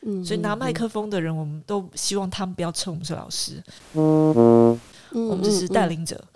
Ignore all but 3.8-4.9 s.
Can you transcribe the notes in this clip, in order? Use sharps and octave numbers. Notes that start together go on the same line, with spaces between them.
D#3
A#2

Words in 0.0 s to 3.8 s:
嗯，所以拿麦克风的人，我们都希望他们不要称我们是老师，